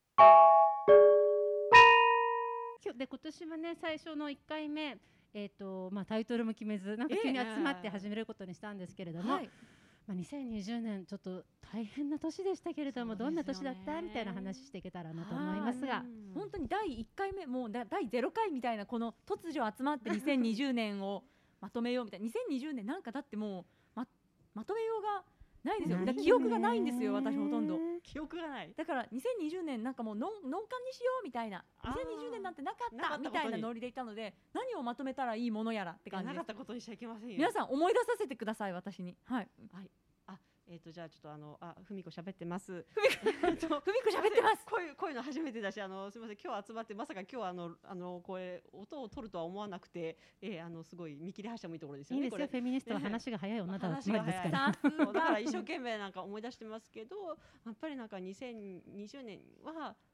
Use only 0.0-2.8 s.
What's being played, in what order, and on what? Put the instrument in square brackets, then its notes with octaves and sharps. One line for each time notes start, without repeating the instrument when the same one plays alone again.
[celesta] E5 G#5 C#6
G#4 D5
A#4 A#5 B5 A#6 D#7 F7